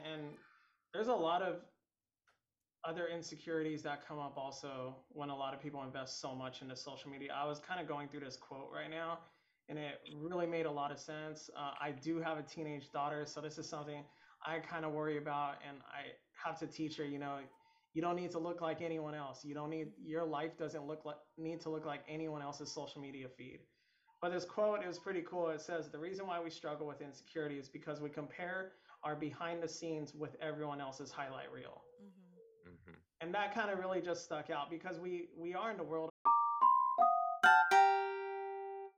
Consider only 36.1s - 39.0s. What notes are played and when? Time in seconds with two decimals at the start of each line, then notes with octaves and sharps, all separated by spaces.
36.25 A#5 D6
36.62 B5 C6
36.98 F5 F#5 D#6
37.43 F#5 A5 F6 G6
37.71 G4 G5 A#5